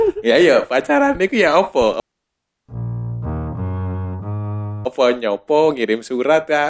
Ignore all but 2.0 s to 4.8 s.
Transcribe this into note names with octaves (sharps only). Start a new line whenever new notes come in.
A#1
D#2
F#2
G#2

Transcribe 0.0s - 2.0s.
Ya iya, pacaran itu ya apa?